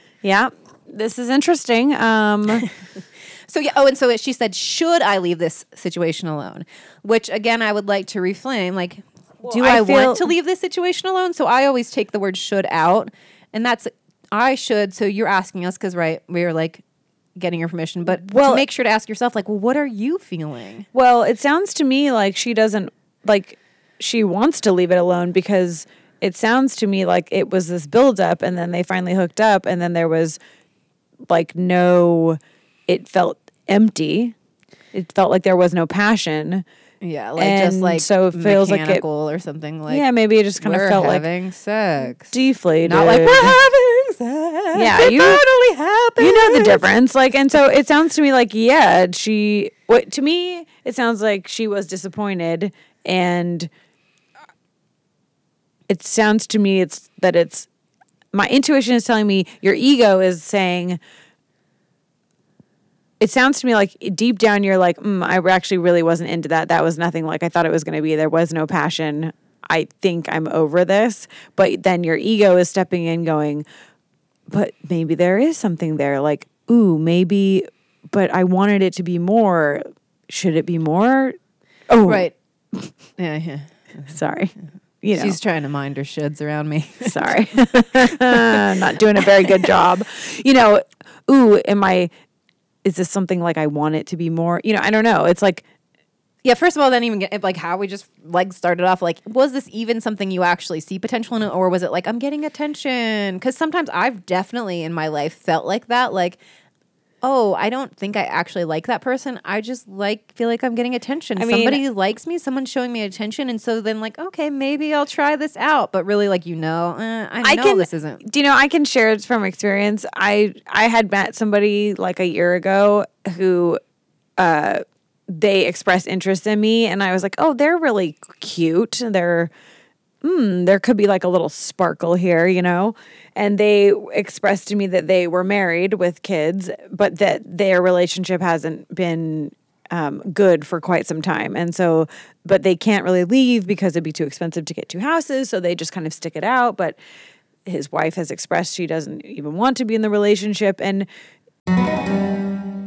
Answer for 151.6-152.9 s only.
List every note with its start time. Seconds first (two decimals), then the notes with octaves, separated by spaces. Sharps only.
151.67 F#3
151.77 B3
151.87 D#4
151.96 C#4
152.06 G3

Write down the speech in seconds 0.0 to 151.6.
Yeah. This is interesting. Um So yeah. Oh, and so she said, "Should I leave this situation alone?" Which again, I would like to reframe. Like, do I, I feel- want to leave this situation alone? So I always take the word "should" out, and that's I should. So you're asking us because right, we are like getting your permission, but well, Well- make sure to ask yourself, like, well, what are you feeling? Well, it sounds to me like she doesn't like she wants to leave it alone because it sounds to me like it was this buildup and then they finally hooked up and then there was like no it felt empty. It felt like there was no passion. Yeah, like just like so it feels like it- or something. Like yeah, maybe it just kind of felt like having sex, deflated. not like we're having sex. Yeah, it you- finally happened. you know the difference like and so it sounds to me like yeah she what to me it sounds like she was disappointed and it sounds to me it's that it's my intuition is telling me your ego is saying it sounds to me like deep down you're like, mm, I actually really wasn't into that. That was nothing like I thought it was going to be. There was no passion. I think I'm over this. But then your ego is stepping in, going, but maybe there is something there. Like, ooh, maybe, but I wanted it to be more. Should it be more? Oh, Right. Yeah, yeah. Sorry. You know, She's trying to mind her shoulds around me. sorry. Not doing a very good job. You know, ooh, am I, is this something like I want it to be more? You know, I don't know. It's like, Yeah, first of all, then even get, like how we just like started off like was this even something you actually see potential in it or was it like I'm getting attention? Cuz sometimes I've definitely in my life felt like that like oh, I don't think I actually like that person. I just like feel like I'm getting attention. I mean- Somebody likes me, someone's showing me attention and so then like okay, maybe I'll try this out, but really like you know, eh, I, I know can. this isn't Do you know? I can share it from experience. I I had met somebody like a year ago who, uh, they expressed interest in me, and I was like, oh, they're really cute. They're. Hmm, there could be like a little sparkle here, you know? And they expressed to me that they were married with kids, but that their relationship hasn't been um, good for quite some time. And so, but they can't really leave because it'd be too expensive to get two houses. So they just kind of stick it out. But his wife has expressed she doesn't even want to be in the relationship and